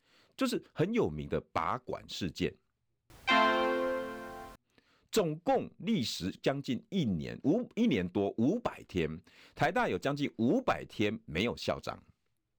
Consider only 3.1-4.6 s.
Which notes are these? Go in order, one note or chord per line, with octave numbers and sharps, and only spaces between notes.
A3 C4 F4 C5 G5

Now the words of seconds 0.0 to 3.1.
就是很有名的拔管事件，